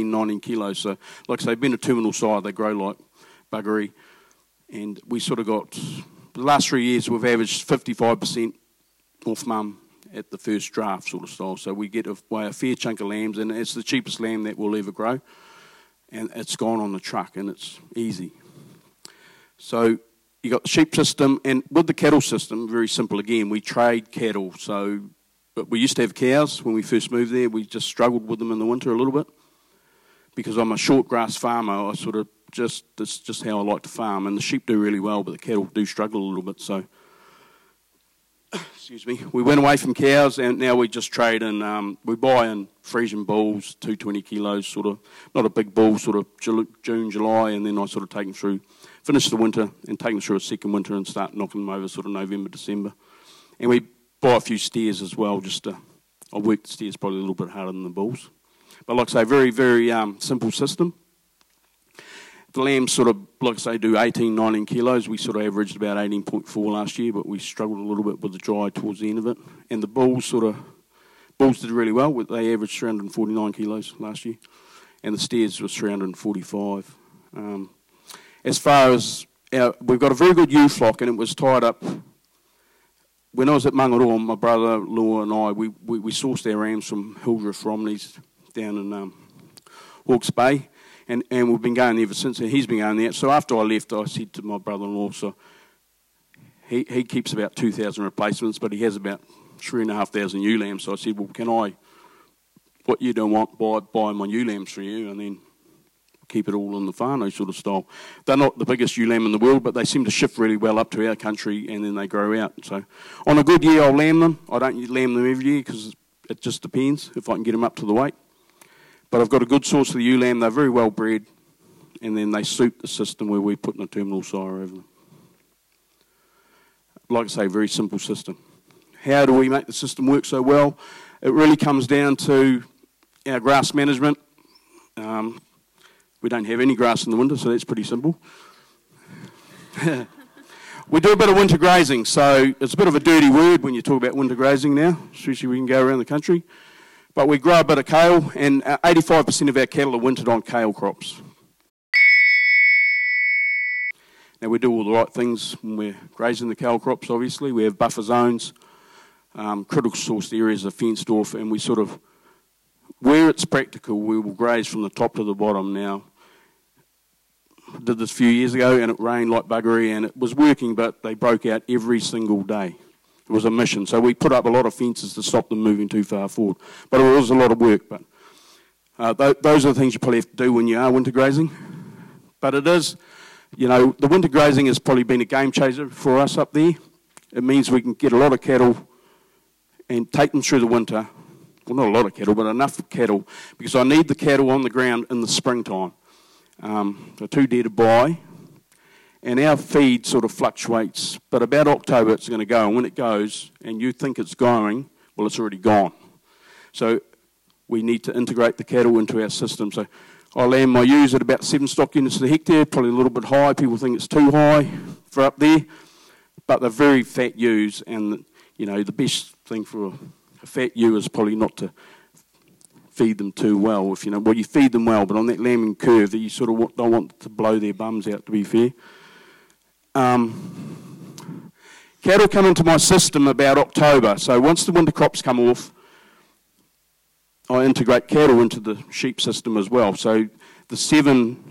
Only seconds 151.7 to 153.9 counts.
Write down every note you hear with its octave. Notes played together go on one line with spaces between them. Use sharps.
B6 C#7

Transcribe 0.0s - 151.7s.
and 19 kilos. So, like I say, being a terminal sire, they grow like buggery. And we sort of got, the last three years, we've averaged 55% off mum at the first draft sort of style. So we get away a fair chunk of lambs, and it's the cheapest lamb that we'll ever grow. And it's gone on the truck, and it's easy. So you got the sheep system, and with the cattle system, very simple again, we trade cattle. So but we used to have cows when we first moved there. We just struggled with them in the winter a little bit. Because I'm a short grass farmer, I sort of just, that's just how I like to farm. And the sheep do really well, but the cattle do struggle a little bit. So excuse me, we went away from cows and now we just trade in, um, we buy in Friesian bulls, 220 kilos, sort of, not a big bull, sort of June, July, and then I sort of take them through, finish the winter and take them through a second winter and start knocking them over sort of November, December. And we buy a few steers as well, just to, I work the steers probably a little bit harder than the bulls. But like I say, very, very um, simple system. The lambs sort of, like I say, do 18, 19 kilos. We sort of averaged about 18.4 last year, but we struggled a little bit with the dry towards the end of it. And the bulls sort of, bulls did really well. They averaged 349 kilos last year. And the steers was 345. Um, as far as, our, we've got a very good ewe flock, and it was tied up when I was at Mangaroa, my brother-in-law and I, we, we, we, sourced our rams from Hildreth Romney's down in um, Hawke's Bay and, and we've been going ever since, and he's been going there. So after I left, I said to my brother-in-law, so he, he keeps about 2,000 replacements, but he has about 3,500 ewe lambs. So I said, well, can I, what you don't want, buy, buy my ewe lambs for you, and then keep it all in the whānau sort of style. They're not the biggest ewe lamb in the world, but they seem to shift really well up to our country, and then they grow out. So on a good year, I'll lamb them. I don't lamb them every year because it just depends if I can get them up to the weight. But I've got a good source of the ewe lamb. They're very well bred, and then they suit the system where we put in a terminal sire over them. Like I say, very simple system. How do we make the system work so well? It really comes down to our grass management. Um, we don't have any grass in the winter, so that's pretty simple. we do a bit of winter grazing, so it's a bit of a dirty word when you talk about winter grazing now, especially we can go around the country. But we grow a bit of kale, and 85% uh, of our cattle are wintered on kale crops.